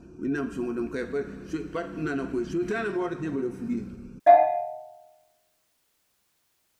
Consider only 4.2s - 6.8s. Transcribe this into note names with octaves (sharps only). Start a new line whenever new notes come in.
D#5 F5 F#5 A5